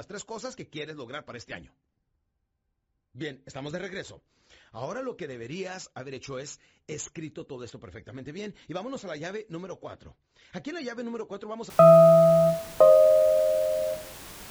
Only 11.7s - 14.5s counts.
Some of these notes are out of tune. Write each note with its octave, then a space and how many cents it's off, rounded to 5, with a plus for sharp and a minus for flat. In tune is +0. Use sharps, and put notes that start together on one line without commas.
E3 +0 E5 +0 D#6 +0
C5 +25 D#5 +0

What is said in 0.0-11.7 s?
las tres cosas que quieres lograr para este año. Bien, estamos de regreso. Ahora lo que deberías haber hecho es escrito todo esto perfectamente bien. Y vámonos a la llave número cuatro. Aquí en la llave número cuatro vamos